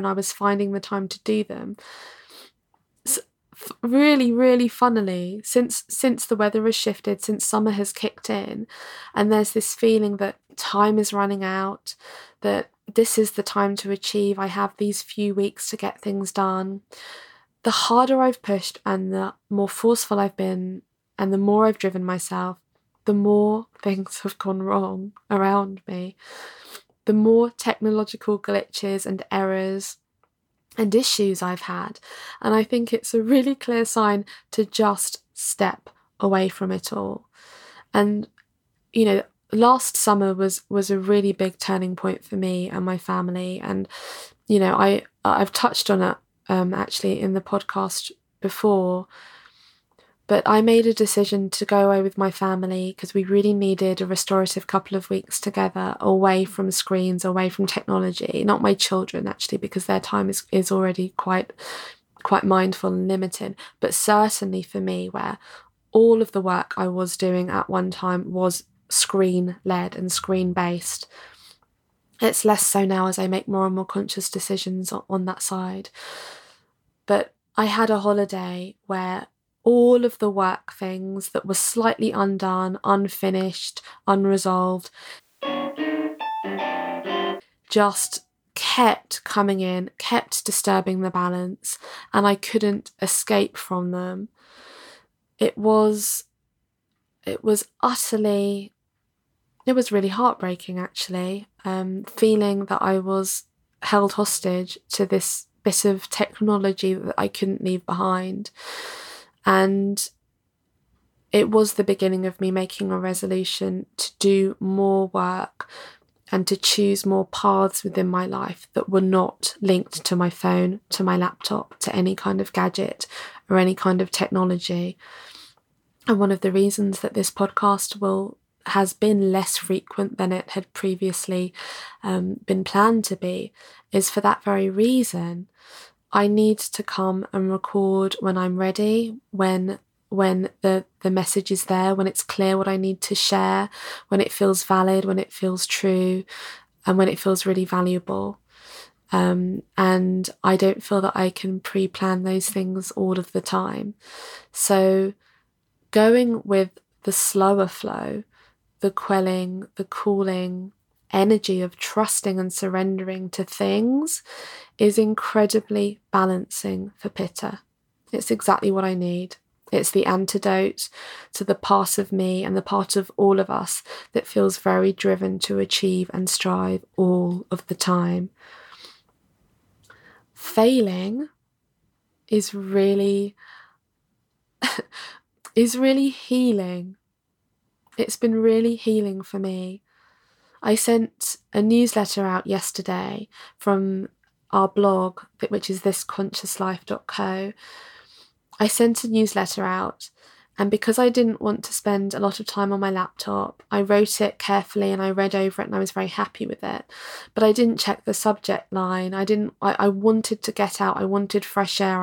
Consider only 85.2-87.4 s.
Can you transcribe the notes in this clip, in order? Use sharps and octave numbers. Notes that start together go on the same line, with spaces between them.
E2 D4 C#5
D3 D#4
A5
G2 F#3 G3
F2 G#3 D5 D#5 G5 A5
F#3 G3 D4 F4